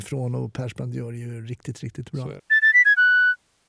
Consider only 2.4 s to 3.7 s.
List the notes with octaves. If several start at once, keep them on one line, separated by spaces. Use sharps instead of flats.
A6
A6
B6
G#6
F#6